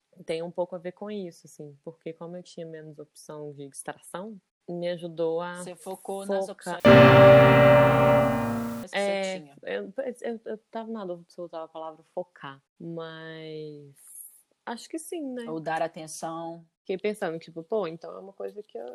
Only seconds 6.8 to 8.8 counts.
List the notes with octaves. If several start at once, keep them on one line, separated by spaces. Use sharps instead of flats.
A1 C3 A#3 D5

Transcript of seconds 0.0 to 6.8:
tenha um pouco a ver com isso, assim, porque como eu tinha menos opção de distração, me ajudou a Você focou nas focar.